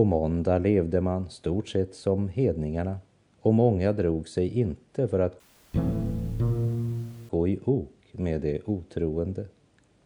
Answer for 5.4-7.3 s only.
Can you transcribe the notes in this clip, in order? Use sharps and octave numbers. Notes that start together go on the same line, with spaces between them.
D1 A2 E3 C4
A#2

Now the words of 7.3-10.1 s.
gå i ok med de otroende.